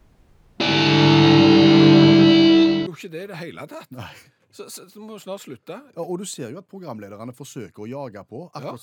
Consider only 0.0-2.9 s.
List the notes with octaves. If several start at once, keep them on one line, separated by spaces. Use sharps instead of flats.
G#2 D3 G3 E4 D5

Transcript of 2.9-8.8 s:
jo ikke det i det hele tatt. Nei. Så, så, så må vi snart slutte. Ja, og du ser jo at programlederne forsøker å jage på, akkurat